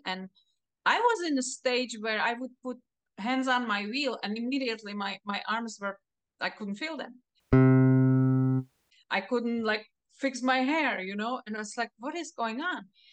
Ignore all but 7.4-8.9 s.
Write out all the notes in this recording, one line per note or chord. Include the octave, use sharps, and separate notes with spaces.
C3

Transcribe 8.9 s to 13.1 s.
I couldn't like fix my hair, you know, and I was like, what is going on?